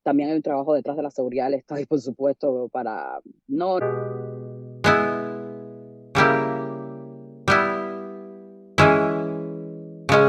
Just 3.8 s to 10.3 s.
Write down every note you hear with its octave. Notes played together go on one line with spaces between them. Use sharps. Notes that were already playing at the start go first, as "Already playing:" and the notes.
Already playing: B2 G#3 B3 G4
G#3 B3 E4
C#3 G3 A#3 E4 G4
G3 B3 E4
E3 G#3 C#4 E4
C#3 G#3 C#4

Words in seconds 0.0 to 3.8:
También hay un trabajo detrás de la seguridad del Estado y por supuesto para no,